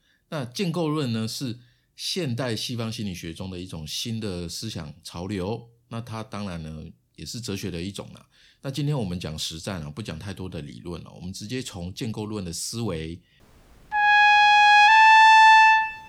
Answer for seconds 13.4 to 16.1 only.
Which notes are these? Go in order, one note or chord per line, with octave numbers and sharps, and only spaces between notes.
G#5
A5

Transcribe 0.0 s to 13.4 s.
那建构论呢，是现代西方心理学中的一种新的思想潮流。那它当然呢，也是哲学的一种啦。那今天我们讲实战啊，不讲太多的理论了，我们直接从建构论的思维。